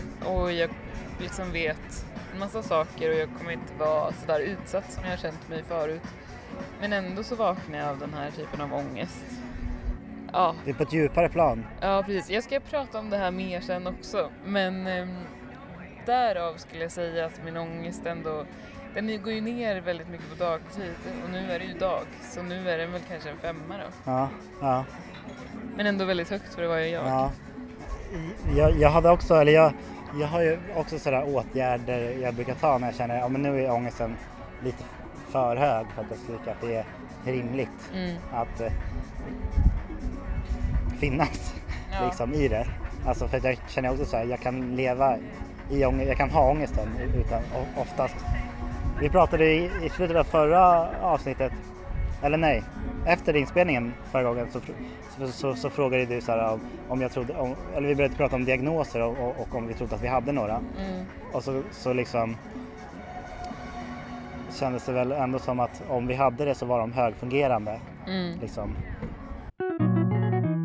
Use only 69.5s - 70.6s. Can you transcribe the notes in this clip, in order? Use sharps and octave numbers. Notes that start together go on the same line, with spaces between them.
F#4
E4
A#2 F#3 D#4
E4
A#2 F#3 G#4
G#4
F#4
E3 D#4